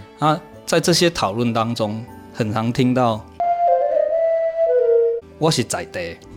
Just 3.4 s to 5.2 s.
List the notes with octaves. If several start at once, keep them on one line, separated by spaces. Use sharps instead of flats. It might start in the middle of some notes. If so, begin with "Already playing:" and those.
Already playing: F5
C5
D5
E5
D#5
E5
B4
A#4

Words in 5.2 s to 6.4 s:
“我是在地”，